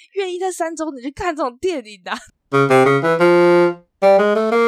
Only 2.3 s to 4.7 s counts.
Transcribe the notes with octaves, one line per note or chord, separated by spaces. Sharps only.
C#3
C3
C#3
E3
F3
G3
G#3
A3
A#3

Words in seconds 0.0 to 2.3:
愿意在三周年去看这种电影的？